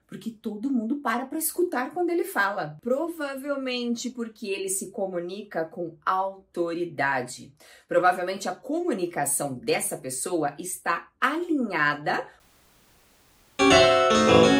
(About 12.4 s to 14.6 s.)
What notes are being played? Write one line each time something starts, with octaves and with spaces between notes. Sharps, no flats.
C#4 G4
F#4 C5 E5 F#5 A5 A#5
A3 D#4
A1 E3 F#3
C#4 F#4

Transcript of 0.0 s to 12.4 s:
Porque todo mundo para para escutar quando ele fala. Provavelmente porque ele se comunica com autoridade. Provavelmente a comunicação dessa pessoa está alinhada